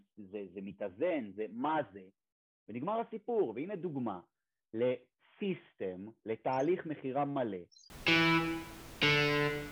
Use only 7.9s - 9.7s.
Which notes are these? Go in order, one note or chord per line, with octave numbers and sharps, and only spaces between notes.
E3
D3